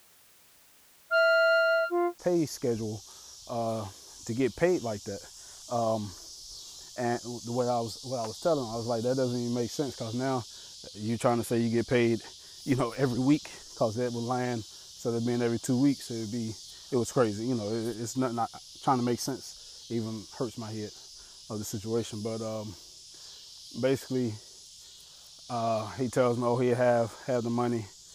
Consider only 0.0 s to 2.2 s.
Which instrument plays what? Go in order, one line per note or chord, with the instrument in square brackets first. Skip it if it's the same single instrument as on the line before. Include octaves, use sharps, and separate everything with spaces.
[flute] E5 [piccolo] F6
[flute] F4